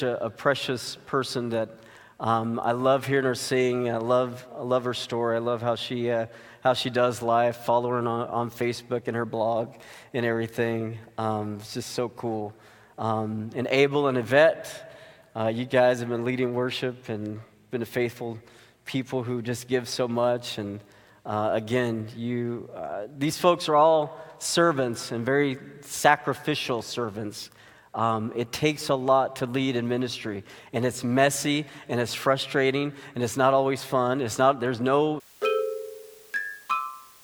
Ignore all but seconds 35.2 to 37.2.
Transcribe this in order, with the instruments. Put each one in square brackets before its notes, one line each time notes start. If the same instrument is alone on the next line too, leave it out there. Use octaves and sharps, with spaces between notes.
[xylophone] G#4 A4 C5 E6 D#7 G7
G#6 A6
C6 D6 E6 D#7